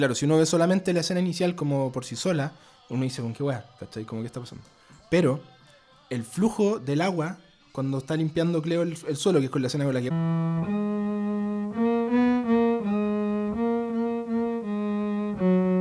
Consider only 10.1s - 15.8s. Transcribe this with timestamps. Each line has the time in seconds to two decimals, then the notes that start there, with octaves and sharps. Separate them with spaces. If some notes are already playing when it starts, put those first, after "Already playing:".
Already playing: E3
10.65 G#3
11.74 A#3
12.10 B3
12.46 A#3
12.83 G#3
13.55 A#3
13.92 A#3
14.28 A#3
14.64 G#3
15.37 F#3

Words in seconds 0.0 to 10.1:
claro, si uno ve solamente la escena inicial como por sí sola, uno dice, ¿con qué weá? ¿Cachai? Como, ¿qué está pasando? Pero el flujo del agua, cuando está limpiando Cleo el, el suelo, que es con la escena con la que